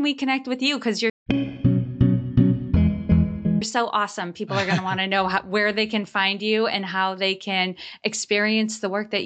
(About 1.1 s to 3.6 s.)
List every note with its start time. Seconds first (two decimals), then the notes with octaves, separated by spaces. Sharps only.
1.29 B2 F#3 C#4
1.64 B2 F#3 C#4
2.00 B2 F#3 C#4
2.37 B2 F#3 C#4
2.73 E2 E3 G#3
3.09 E2 E3 G#3
3.45 E3 G#3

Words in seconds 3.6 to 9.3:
so awesome. People are going to want to know how, where they can find you and how they can experience the work that